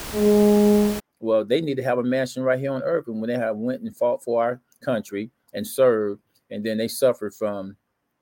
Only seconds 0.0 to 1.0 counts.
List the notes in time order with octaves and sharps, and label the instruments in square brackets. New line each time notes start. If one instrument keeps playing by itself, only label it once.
[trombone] G#3